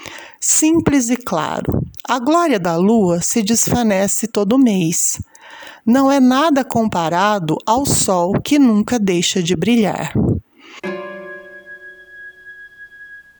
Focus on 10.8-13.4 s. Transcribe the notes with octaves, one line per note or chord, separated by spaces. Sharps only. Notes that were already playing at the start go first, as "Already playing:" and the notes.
F3 G3 F4 F#4 C#5 D5 G#6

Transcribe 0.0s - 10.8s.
Simples e claro. A glória da lua se desvanece todo mês. Não é nada comparado ao sol que nunca deixa de brilhar.